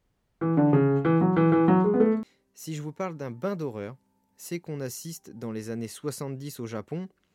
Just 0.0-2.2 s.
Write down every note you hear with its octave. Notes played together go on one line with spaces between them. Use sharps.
E3
D3
C#3
E3
F#3
E3
E3
F#3
G#3
B3
A3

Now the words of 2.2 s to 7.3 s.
Si je vous parle d'un bain d'horreur, c'est qu'on assiste dans les années 70 au Japon